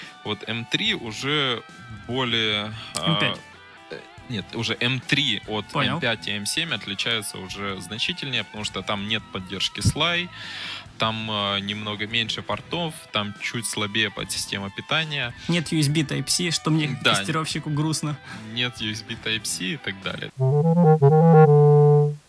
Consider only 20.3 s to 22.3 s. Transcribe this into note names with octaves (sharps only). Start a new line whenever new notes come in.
C3
D3
E3
F3
D#3
C#3
D#3
E3
D#3
D3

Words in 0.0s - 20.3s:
Вот M3 уже более... M5. А, нет, уже M3 от Понял. M5 и M7 отличаются уже значительнее, потому что там нет поддержки SLI, там э, немного меньше портов, там чуть слабее подсистема питания. Нет USB Type-C, что мне, да, тестировщику, грустно. Нет USB Type-C и так далее.